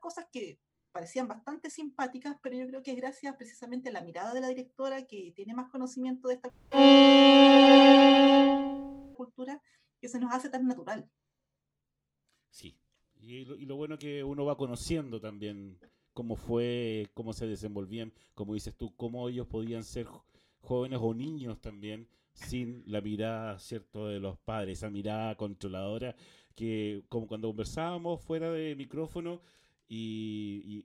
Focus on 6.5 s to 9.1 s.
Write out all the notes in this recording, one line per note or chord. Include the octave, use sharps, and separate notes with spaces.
C4 C#4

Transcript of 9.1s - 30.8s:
cultura, que se nos hace tan natural. Sí. Y lo, y lo bueno que uno va conociendo también cómo fue, cómo se desenvolvían, como dices tú, cómo ellos podían ser jóvenes o niños también sin la mirada, ¿cierto?, de los padres, esa mirada controladora que como cuando conversábamos fuera de micrófono y,